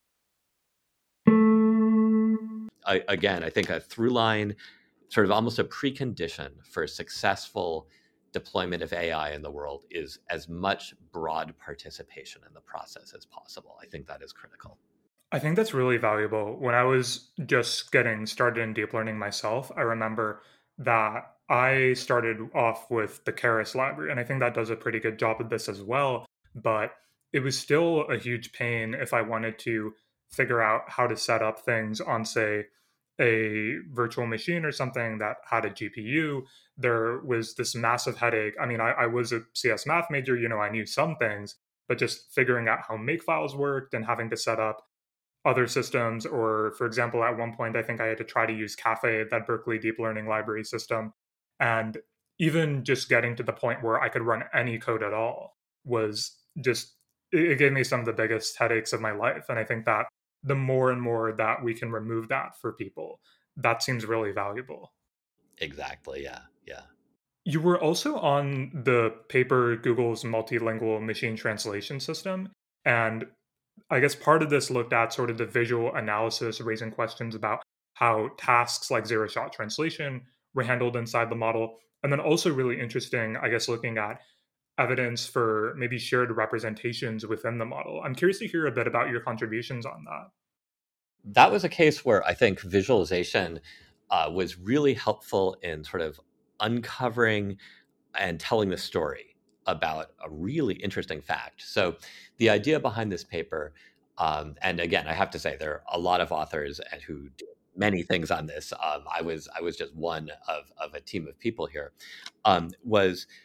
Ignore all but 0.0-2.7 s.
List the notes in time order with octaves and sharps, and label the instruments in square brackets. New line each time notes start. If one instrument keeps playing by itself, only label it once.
[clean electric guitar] A3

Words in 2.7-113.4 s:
I, again, I think a through line, sort of almost a precondition for successful deployment of AI in the world is as much broad participation in the process as possible. I think that is critical. I think that's really valuable. When I was just getting started in deep learning myself, I remember that I started off with the Keras library, and I think that does a pretty good job of this as well. But it was still a huge pain if I wanted to figure out how to set up things on, say, a virtual machine or something that had a GPU. There was this massive headache. I mean, I, I was a CS math major, you know, I knew some things, but just figuring out how makefiles worked and having to set up other systems or for example at one point i think i had to try to use Caffe, that berkeley deep learning library system and even just getting to the point where i could run any code at all was just it gave me some of the biggest headaches of my life and i think that the more and more that we can remove that for people that seems really valuable. Exactly yeah yeah. You were also on the paper google's multilingual machine translation system and I guess part of this looked at sort of the visual analysis, raising questions about how tasks like zero shot translation were handled inside the model. And then also, really interesting, I guess, looking at evidence for maybe shared representations within the model. I'm curious to hear a bit about your contributions on that. That was a case where I think visualization uh, was really helpful in sort of uncovering and telling the story about a really interesting fact. So, the idea behind this paper, um, and again, I have to say there are a lot of authors who do many things on this. Um, I was I was just one of of a team of people here. Um, was